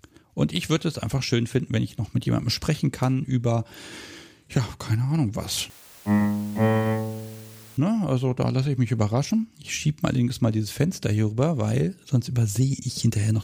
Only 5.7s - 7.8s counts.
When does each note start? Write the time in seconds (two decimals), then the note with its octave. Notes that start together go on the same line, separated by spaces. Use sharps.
6.06 G#2
6.58 A2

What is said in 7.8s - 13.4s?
Ne? Also da lasse ich mich überraschen. Ich schiebe mal allerdings mal dieses Fenster hier rüber, weil sonst übersehe ich hinterher noch,